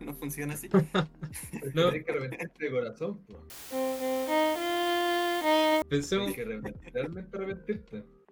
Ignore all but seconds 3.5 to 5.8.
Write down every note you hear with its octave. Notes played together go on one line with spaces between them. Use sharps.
C4
C4
D#4
F4
D#4